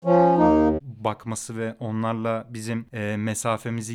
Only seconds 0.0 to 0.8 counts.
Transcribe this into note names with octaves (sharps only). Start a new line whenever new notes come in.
F3 C#4
D#2 A#3 D#4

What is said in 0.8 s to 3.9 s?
bakması ve onlarla bizim e, mesafemizi